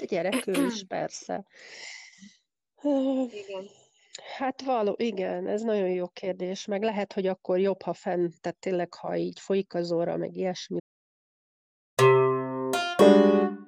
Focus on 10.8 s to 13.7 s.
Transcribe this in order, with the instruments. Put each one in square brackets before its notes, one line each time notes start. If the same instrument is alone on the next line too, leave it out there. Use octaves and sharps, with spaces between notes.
[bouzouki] C3
F4
[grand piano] G3 G#3 D4 [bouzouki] F#4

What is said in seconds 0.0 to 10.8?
a gyerek is, persze. Igen. Hát való, igen, ez nagyon jó kérdés, meg lehet, hogy akkor jobb, ha fenn, tehát tényleg, ha így folyik az óra, meg ilyesmi,